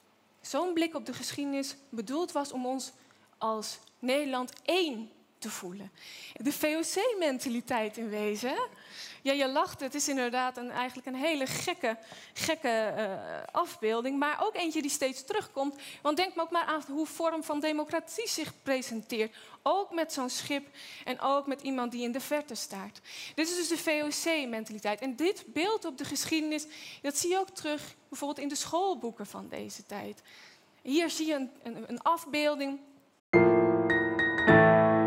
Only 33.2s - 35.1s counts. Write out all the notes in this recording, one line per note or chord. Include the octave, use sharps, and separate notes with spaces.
A2 F3 A#3 C7
A#6
A#6
A#6
A2 E3 A3 A6